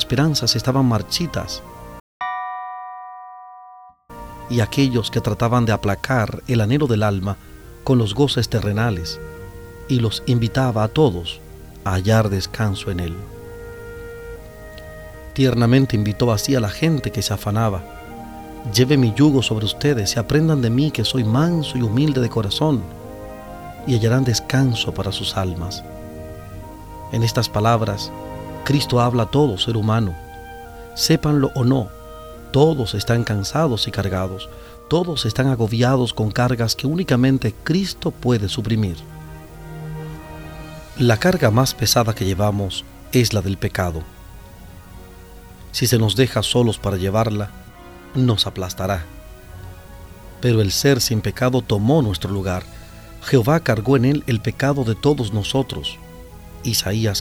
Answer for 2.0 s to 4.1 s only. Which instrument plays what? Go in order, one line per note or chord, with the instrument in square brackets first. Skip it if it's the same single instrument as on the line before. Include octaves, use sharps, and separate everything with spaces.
[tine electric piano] F#5 B5 D6 A#6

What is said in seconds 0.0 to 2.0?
esperanzas estaban marchitas,